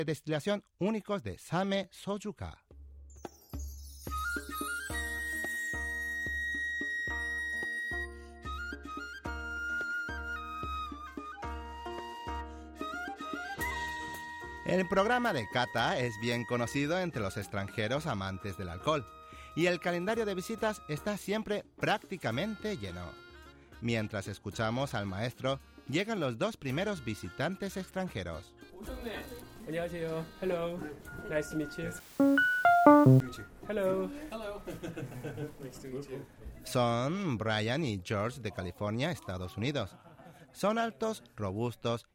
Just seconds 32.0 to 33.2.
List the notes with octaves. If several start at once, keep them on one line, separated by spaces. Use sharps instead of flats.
C#4
F#6
F5
D4
C3